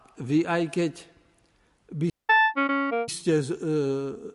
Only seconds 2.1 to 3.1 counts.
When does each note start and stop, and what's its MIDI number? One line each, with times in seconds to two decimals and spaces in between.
2.29 2.47 81
2.57 2.68 61
2.69 2.87 61
2.92 3.03 58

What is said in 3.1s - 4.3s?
ste... E,